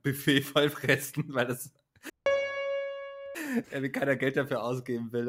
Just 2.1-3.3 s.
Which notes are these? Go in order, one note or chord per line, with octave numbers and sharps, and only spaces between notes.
C#5